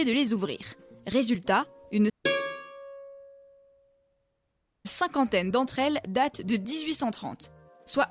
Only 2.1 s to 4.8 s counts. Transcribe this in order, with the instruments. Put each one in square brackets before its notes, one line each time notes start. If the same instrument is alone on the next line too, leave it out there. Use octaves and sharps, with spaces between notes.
[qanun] C#5 D6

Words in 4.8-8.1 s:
cinquantaine d'entre elles datent de 1830, soit